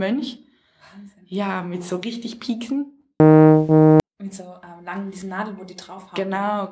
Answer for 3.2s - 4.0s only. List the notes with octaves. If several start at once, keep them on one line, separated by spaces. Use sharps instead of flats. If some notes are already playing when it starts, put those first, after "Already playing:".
Already playing: D#3
D#3